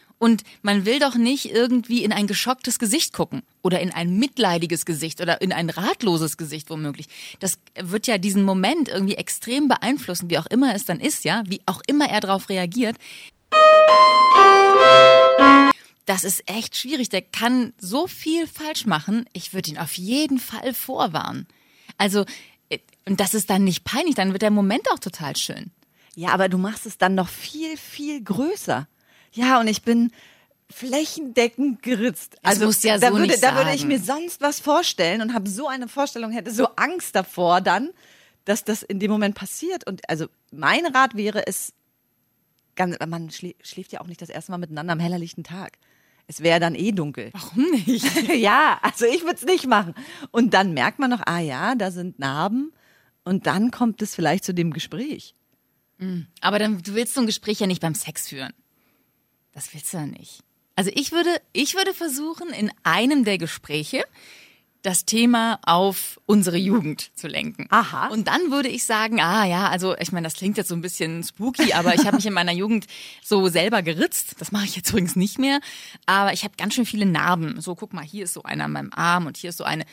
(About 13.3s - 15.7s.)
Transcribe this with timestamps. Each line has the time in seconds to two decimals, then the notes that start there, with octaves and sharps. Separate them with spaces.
13.52 D#5
13.87 C6
14.33 G4 D6
14.76 C5 E5
15.38 C#4 C6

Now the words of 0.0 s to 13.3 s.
und man will doch nicht irgendwie in ein geschocktes Gesicht gucken oder in ein mitleidiges Gesicht oder in ein ratloses Gesicht womöglich. Das wird ja diesen Moment irgendwie extrem beeinflussen, wie auch immer es dann ist, ja, wie auch immer er darauf reagiert.